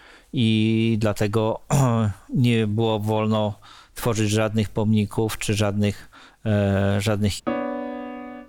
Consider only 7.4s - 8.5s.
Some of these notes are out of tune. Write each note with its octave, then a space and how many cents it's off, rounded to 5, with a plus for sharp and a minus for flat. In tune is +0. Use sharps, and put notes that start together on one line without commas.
B3 +0 D4 -10 C#5 +0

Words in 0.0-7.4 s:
I dlatego nie było wolno tworzyć żadnych pomników czy żadnych, żadnych